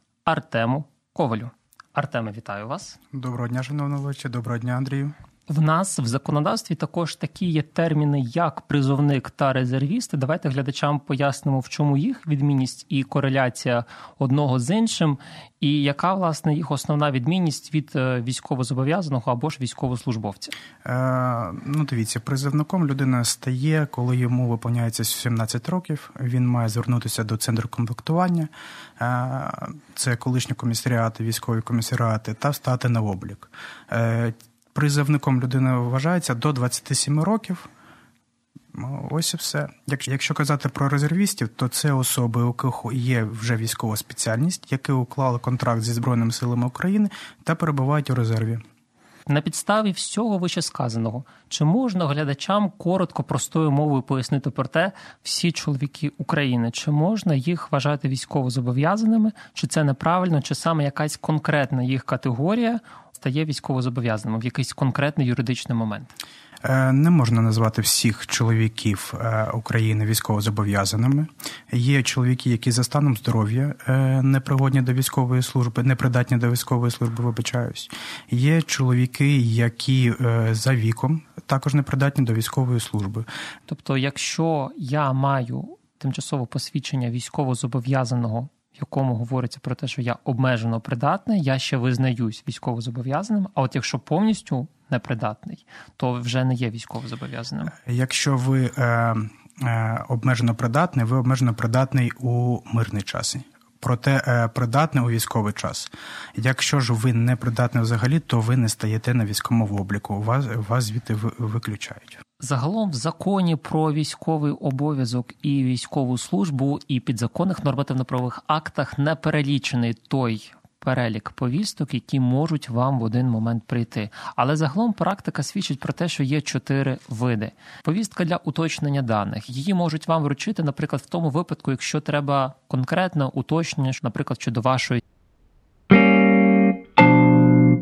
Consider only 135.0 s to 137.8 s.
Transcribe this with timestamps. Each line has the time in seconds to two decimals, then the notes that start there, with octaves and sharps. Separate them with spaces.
135.91 G3 A#3 C#4
136.98 B2 F3 D4 C5 A5